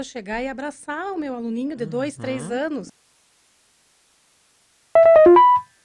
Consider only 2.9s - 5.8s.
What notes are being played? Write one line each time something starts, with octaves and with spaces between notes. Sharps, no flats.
E5
E5
D#5
F4
B5